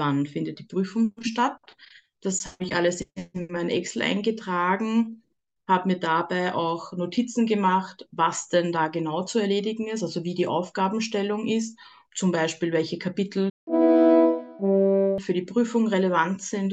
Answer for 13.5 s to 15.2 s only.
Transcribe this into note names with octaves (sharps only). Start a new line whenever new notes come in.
B3 D#4 E4
G3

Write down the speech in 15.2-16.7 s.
für die Prüfung relevant sind